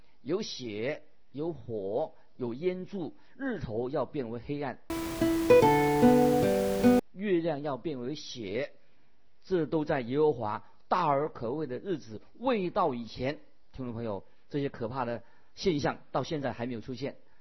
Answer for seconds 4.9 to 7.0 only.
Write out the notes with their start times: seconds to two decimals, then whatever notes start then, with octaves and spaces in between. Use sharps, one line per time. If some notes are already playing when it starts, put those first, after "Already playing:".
Already playing: E4
5.21 E4
5.50 B4
5.62 D3 A4
6.02 B3
6.42 G3
6.83 B3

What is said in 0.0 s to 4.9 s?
有血，有火，有烟柱，日头要变为黑暗。